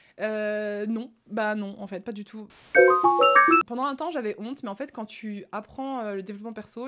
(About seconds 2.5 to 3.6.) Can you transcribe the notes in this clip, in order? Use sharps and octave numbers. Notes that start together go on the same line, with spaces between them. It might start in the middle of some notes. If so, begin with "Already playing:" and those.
F#4 B4 C5 F5 G6 C#7
C6 D#6
F4 G#5 C#6
B4 C#5 E6 F7
D6 G6 G#6 A#6 C#7
E4 F4 E6 E7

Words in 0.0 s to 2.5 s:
Euh, non, bah non, en fait, pas du tout.